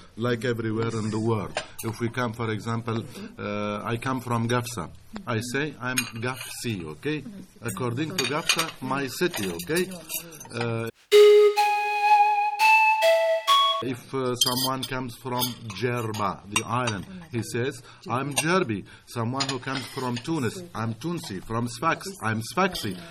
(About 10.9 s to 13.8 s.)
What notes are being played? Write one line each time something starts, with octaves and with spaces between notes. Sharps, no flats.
G#4
G#5
A5
E5
C#6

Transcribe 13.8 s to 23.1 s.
if uh, someone comes from Jerba, the island, he says I'm Jerbi. Someone who comes from Tunis, I'm Tunsi. From Sfax, I'm Sfaxi.